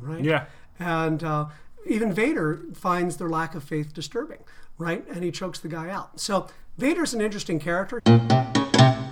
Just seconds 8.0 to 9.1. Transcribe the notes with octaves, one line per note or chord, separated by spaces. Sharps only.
A#2
C3
C#3
B2
C3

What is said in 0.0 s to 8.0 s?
right? Yeah. And uh, even Vader finds their lack of faith disturbing, right? And he chokes the guy out. So Vader's an interesting character.